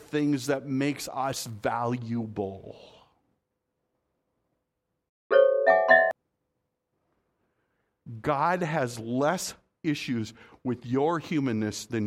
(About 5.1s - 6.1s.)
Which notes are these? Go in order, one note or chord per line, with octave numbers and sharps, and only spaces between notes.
G4 A4 C5 C#5
E5 F#5 G#5 D6
D#5 E5 F#5 C6